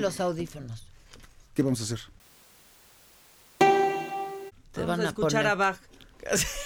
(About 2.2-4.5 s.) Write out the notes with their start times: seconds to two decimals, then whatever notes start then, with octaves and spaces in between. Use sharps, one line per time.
3.61 G4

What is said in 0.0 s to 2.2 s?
los audífonos. ¿qué vamos a hacer?